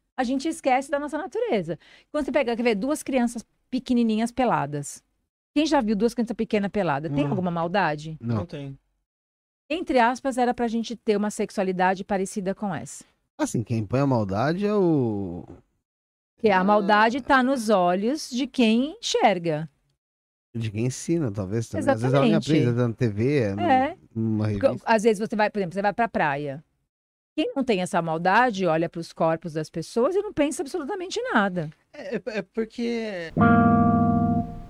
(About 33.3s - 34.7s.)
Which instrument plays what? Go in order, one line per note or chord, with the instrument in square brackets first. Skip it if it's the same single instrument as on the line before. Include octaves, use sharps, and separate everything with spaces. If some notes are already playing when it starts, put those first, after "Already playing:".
[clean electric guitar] E2 G#2 A#3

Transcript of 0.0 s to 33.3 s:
a gente esquece da nossa natureza. Quando você pega, quer ver, duas crianças pequenininhas peladas. Quem já viu duas crianças pequenas peladas? Tem Hum. alguma maldade? Não Não. tem. entre aspas, era pra gente ter uma sexualidade parecida com essa. Assim, quem põe a maldade é o. Que a maldade tá nos olhos de quem enxerga. De quem ensina, talvez também. Às vezes ela Exatamente. aprende, tá na TV, É. numa Porque, revista. às vezes você vai, por exemplo, você vai pra praia. Quem não tem essa maldade olha pros corpos das pessoas e não pensa absolutamente nada. É, é- é porque